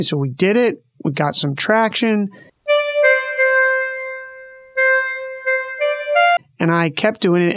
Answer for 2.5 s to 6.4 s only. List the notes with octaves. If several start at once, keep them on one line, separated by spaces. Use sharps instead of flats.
D5
C5
C5
C5
C5
D5
F5